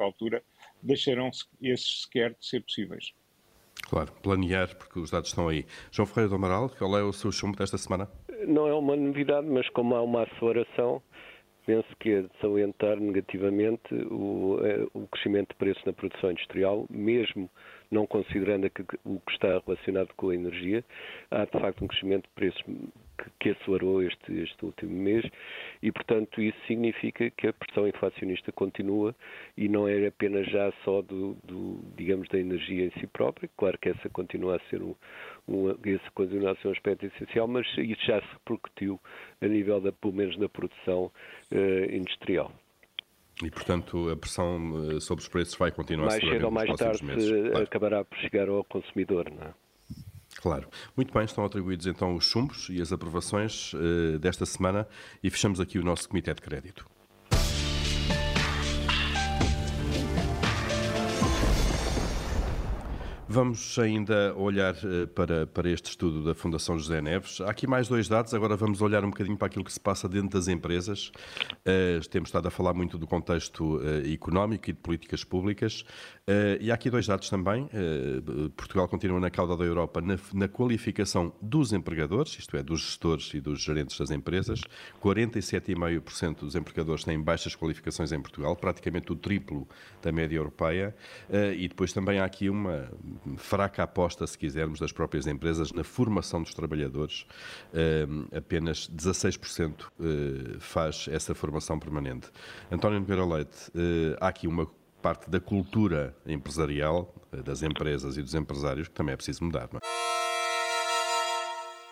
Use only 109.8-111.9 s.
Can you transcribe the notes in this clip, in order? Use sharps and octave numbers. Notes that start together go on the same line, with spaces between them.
F4 A#4 E5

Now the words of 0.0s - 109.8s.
altura, deixarão esses sequer de ser possíveis. Claro, planear, porque os dados estão aí. João Ferreira do Amaral, qual é o seu chumbo desta semana? Não é uma novidade, mas como há uma aceleração, penso que é de salientar negativamente o, eh, o crescimento de preços na produção industrial, mesmo não considerando o que está relacionado com a energia, há de facto um crescimento de preços que, que acelerou este, este último mês e, portanto, isso significa que a pressão inflacionista continua e não é apenas já só do, do digamos, da energia em si própria, claro que essa continua a ser um, um, esse continua a ser um aspecto essencial, mas isso já se repercutiu a nível, da, pelo menos, da produção uh, industrial. E, portanto, a pressão eh, sobre os preços vai continuar mais cedo ou mais tarde meses, acabará por chegar ao consumidor, não é? Claro. Muito bem, estão atribuídos então os chumbos e as aprovações uh, desta semana e fechamos aqui o nosso Comitê de Crédito. Vamos ainda olhar uh, para, para este estudo da Fundação José Neves. Há aqui mais dois dados, agora vamos olhar um bocadinho para aquilo que se passa dentro das empresas. Uh, temos estado a falar muito do contexto uh, económico e de políticas públicas. e há aqui dois dados também. Portugal continua na cauda da Europa na, na, qualificação dos empregadores, isto é, dos gestores e dos gerentes das empresas. 47,5% dos empregadores têm baixas qualificações em Portugal, praticamente o triplo da média europeia. e depois também há aqui uma fraca aposta, se quisermos, das próprias empresas na formação dos trabalhadores. Uh, apenas 16% uh, faz essa formação permanente. António Nogueira Leite, uh, há aqui uma parte da cultura empresarial, das empresas e dos empresários, que também é preciso mudar, não